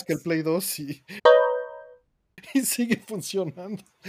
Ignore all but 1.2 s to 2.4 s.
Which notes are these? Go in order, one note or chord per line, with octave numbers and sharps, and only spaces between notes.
B4 C#5 D#5 A#5 G6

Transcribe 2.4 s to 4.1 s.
y, sigue funcionando.